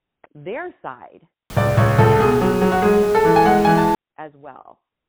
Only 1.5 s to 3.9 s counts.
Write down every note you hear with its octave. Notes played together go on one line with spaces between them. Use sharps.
C#2 D5
C#2 C#5
C#2 A4
B2 G#4
F#3
F#3
F#4
G#3 G#4
G#3
A4
E3
G#5
G#3 F#5
E3 G#5
A5